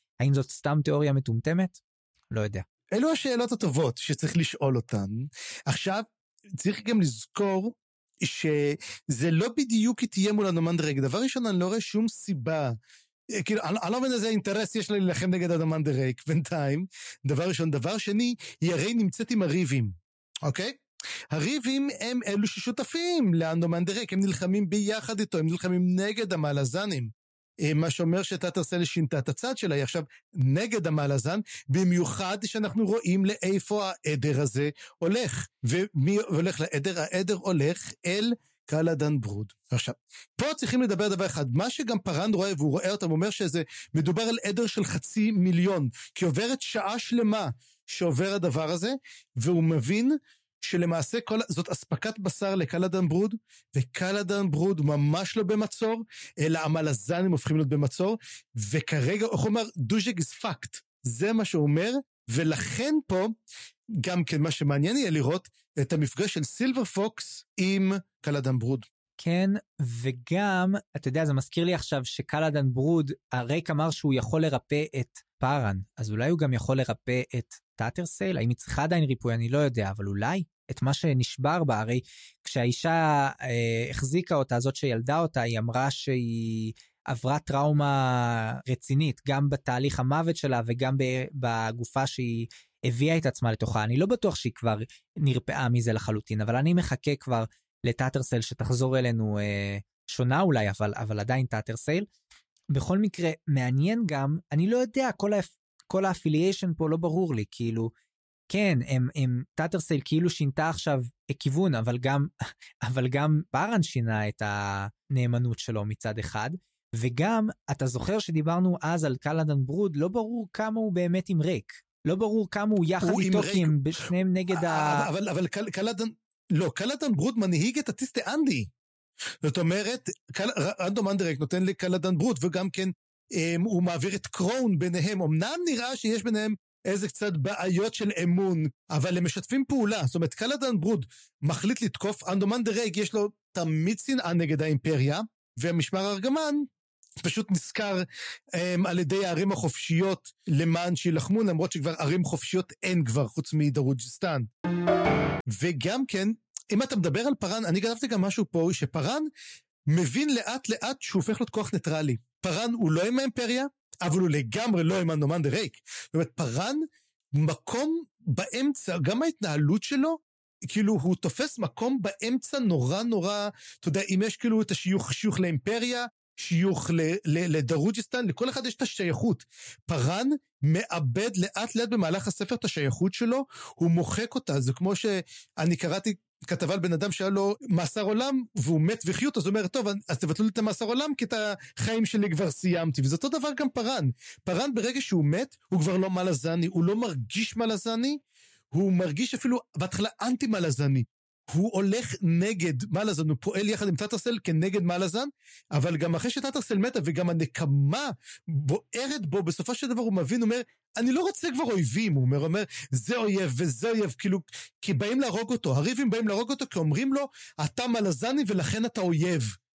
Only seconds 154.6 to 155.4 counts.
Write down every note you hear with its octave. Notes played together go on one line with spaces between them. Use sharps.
F3
E4 F#4 D5 D#5 F5
F1 C2 D3 G5 C#7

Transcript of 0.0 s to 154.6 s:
האם זאת סתם תיאוריה מטומטמת? לא יודע. אלו השאלות הטובות שצריך לשאול אותן. עכשיו, צריך גם לזכור שזה לא בדיוק היא תהיה מול אנומנדר ריק. דבר ראשון, אני לא רואה שום סיבה כאילו, אני לא מבין איזה אינטרס יש לה להילחם נגד אדמנדר ריק בינתיים. דבר ראשון. דבר שני, היא הרי נמצאת עם הריבים, אוקיי? הריבים הם אלו ששותפים לאנדומנדר ריק, הם נלחמים ביחד איתו, הם נלחמים נגד המלאזנים. אה, מה שאומר שתת-ארסל שינתה את הצד שלה, היא עכשיו נגד המלאזן, במיוחד שאנחנו רואים לאיפה העדר הזה הולך. ומי הולך לעדר? העדר הולך אל קלאדן ברוד. עכשיו, פה צריכים לדבר דבר אחד, מה שגם פארן רואה, והוא רואה אותם, אומר שזה מדובר על עדר של חצי מיליון, כי עוברת שעה שלמה שעובר הדבר הזה, והוא מבין שלמעשה כל, זאת אספקת בשר לקלאדן ברוד, וקלאדן ברוד ממש לא במצור, אלא המלזנים הופכים להיות במצור, וכרגע, איך הוא אומר? דוז'ק is fucked. זה מה שהוא אומר, ולכן פה, גם כן מה שמעניין יהיה לראות את המפגש של סילבר פוקס עם קלאדן ברוד. כן, וגם, אתה יודע, זה מזכיר לי עכשיו שקלאדן ברוד, הרייק אמר שהוא יכול לרפא את פארן, אז אולי הוא גם יכול לרפא את טאטרסייל? האם היא צריכה עדיין ריפוי? אני לא יודע, אבל אולי את מה שנשבר בה, הרי כשהאישה אה, החזיקה אותה, זאת שילדה אותה, היא אמרה שהיא עברה טראומה רצינית, גם בתהליך המוות שלה וגם בגופה שהיא הביאה את עצמה לתוכה. אני לא בטוח שהיא כבר נרפאה מזה לחלוטין, אבל אני מחכה כבר לטאטרסייל שתחזור אלינו אה, שונה אולי, אבל, אבל עדיין טאטרסייל. בכל מקרה, מעניין גם, אני לא יודע, כל, ה aff, כל ה affiliation פה לא ברור לי, כאילו, כן, הם, הם, טאטרסייל כאילו שינתה עכשיו כיוון, אבל גם, אבל גם פארן שינה את הנאמנות שלו מצד אחד, וגם, אתה זוכר שדיברנו אז על קלאדן ברוד, לא ברור כמה הוא באמת עם רייק. לא ברור כמה הוא יחד הוא איתו, כי הם שניהם נגד ה... אבל, אבל קלאדן, לא, קלאדן ברוד מנהיג את הטיסטה אנדי. זאת אומרת, אנומנדר רייק נותן לקלאדן ברוד, וגם כן הם, הוא מעביר את קרון ביניהם. אמנם נראה שיש ביניהם איזה קצת בעיות של אמון, אבל הם משתפים פעולה. זאת אומרת, קלאדן ברוד מחליט לתקוף, אנומנדר רייק יש לו תמיד שנאה נגד האימפריה, ומשמר ארגמן פשוט נשכר אמ, על ידי הערים החופשיות למען שילחמו, למרות שכבר ערים חופשיות אין כבר חוץ מדרוג'יסטן.